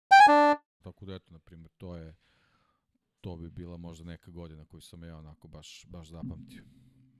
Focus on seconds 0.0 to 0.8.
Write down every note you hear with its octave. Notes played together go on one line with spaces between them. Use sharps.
G5
G#5
D4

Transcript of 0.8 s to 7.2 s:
tako da eto, na primjer, to je to bi bila možda neka godina koju sam ja onako baš, baš zapamtio.